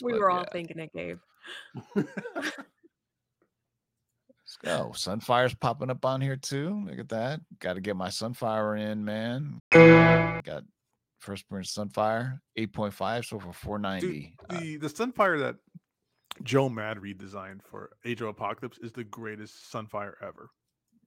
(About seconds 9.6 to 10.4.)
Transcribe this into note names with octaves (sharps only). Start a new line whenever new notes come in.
A#1 E3 B4 C7 C#7 D#7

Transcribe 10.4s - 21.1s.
Got first appearance Sunfire, 8.5, so for Dude, 490. Uh, the, the Sunfire that Joe Mad redesigned for Age of Apocalypse is the greatest Sunfire ever.